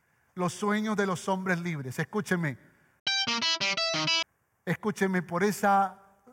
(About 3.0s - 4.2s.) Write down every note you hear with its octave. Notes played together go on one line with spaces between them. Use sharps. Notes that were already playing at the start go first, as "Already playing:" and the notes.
G5
A#3
E4
G3
E5
D#3
E4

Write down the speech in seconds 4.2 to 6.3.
escúcheme, por esa,